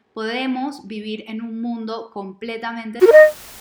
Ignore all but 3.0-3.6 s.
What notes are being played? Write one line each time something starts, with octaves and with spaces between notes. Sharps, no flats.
F#4
A#4
D#5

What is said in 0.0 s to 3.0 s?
podemos vivir en un mundo completamente